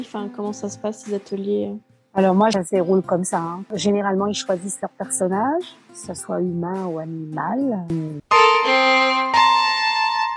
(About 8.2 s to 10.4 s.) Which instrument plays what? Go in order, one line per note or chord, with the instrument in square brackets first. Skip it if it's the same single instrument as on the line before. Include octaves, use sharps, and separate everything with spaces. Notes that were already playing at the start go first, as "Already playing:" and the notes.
[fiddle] A4 A#4 [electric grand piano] A5 C6 D#6
[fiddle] C4
[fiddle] A5 [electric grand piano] A#5 C6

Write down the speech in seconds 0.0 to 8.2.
Enfin, comment ça se passe ces ateliers alors moi, ça se déroule comme ça. Hein. Généralement, ils choisissent leur personnage, que ce soit humain ou animal